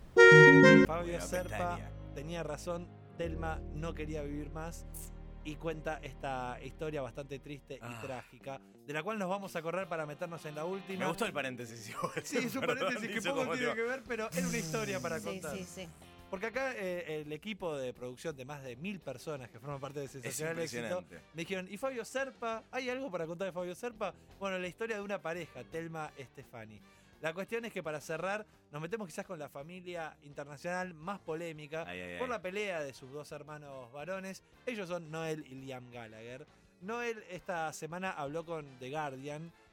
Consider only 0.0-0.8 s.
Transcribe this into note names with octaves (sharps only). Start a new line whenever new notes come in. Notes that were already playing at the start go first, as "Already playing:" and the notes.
F#4 A#4
D#3
C#4
G#3 C5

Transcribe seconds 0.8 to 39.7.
Fabio Serpa Pestaña. tenía razón, Telma no quería vivir más y cuenta esta historia bastante triste y Ah. trágica, de la cual nos vamos a correr para meternos en la última. Me gustó el paréntesis igual. Sí, es un paréntesis que poco tiene que ver, pero era una historia para Sí, contar. sí, sí. Porque acá eh, el equipo de producción de más de mil personas que forman parte de Sensacional Éxito me dijeron, ¿y Fabio Serpa? ¿Hay algo para contar de Fabio Serpa? Bueno, la historia de una pareja, Telma Estefani. La cuestión es que para cerrar, nos metemos quizás con la familia internacional más polémica Ay, ay, por ay. la pelea de sus dos hermanos varones. Ellos son Noel y Liam Gallagher. Noel esta semana habló con The Guardian